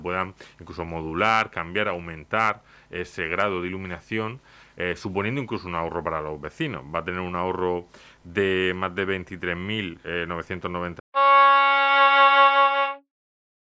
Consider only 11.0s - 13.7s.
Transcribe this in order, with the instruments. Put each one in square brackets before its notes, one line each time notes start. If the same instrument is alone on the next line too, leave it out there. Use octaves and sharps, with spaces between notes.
[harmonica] C#4 C#5